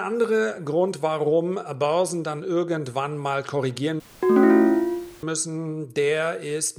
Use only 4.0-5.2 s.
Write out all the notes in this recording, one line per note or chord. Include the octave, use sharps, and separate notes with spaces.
F#4
A3
C#4
E4
F4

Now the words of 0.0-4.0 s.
andere Grund, warum Börsen dann irgendwann mal korrigieren